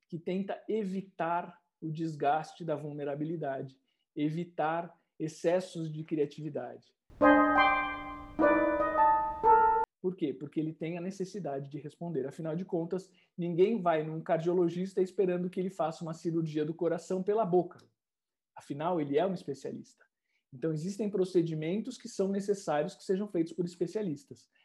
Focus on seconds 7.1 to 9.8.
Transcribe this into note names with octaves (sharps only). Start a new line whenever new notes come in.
D4 C5 D#5 G#5 C6
G5 C6 D6
D#4 E4 B4 D5
D#5
A5
A4 A#4